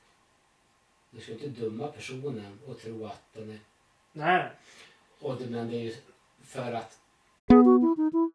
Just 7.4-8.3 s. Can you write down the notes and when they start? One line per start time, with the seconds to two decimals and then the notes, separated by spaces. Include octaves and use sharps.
7.49 B3 G#4
7.65 F#4
7.82 E4
7.97 D#4
8.13 E4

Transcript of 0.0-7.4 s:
du ska inte döma personen och tro att den är Nej. Och det, men det är ju för att